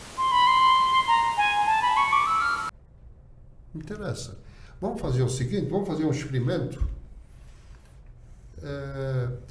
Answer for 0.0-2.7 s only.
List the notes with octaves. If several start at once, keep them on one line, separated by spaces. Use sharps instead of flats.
C6
B5
C6
A#5
G#5
A5
B5
C#6
D6
E6
F6